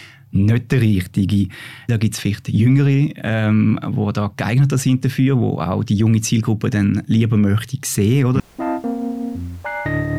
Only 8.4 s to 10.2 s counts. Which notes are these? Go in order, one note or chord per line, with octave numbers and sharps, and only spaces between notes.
C4 E4 D#5 F5 A5
A#3 C4
F2
D5 G#5 A#5 F#6 C7
D2 A2 D3 D4 D#5 A#6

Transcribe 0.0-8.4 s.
nicht der richtige. Da gibt es vielleicht Jüngere, ähm, die da geeigneter sind dafür, wo auch die junge Zielgruppe dann lieber möchte sehen, oder?